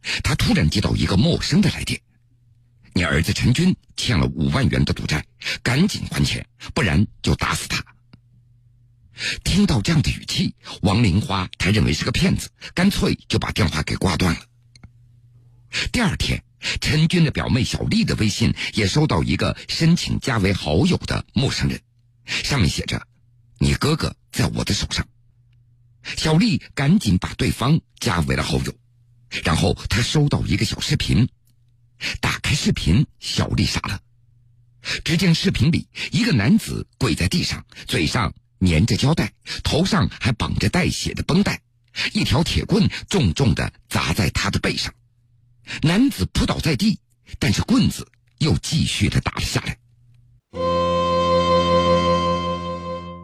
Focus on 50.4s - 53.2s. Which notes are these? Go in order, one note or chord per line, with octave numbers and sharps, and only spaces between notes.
F2 C5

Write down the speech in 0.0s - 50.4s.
他突然接到一个陌生的来电：“你儿子陈军欠了五万元的赌债，赶紧还钱，不然就打死他。”听到这样的语气，王玲花他认为是个骗子，干脆就把电话给挂断了。第二天，陈军的表妹小丽的微信也收到一个申请加为好友的陌生人，上面写着：“你哥哥在我的手上。”小丽赶紧把对方加为了好友。然后他收到一个小视频，打开视频，小丽傻了。只见视频里一个男子跪在地上，嘴上粘着胶带，头上还绑着带血的绷带，一条铁棍重重的砸在他的背上。男子扑倒在地，但是棍子又继续的打了下来。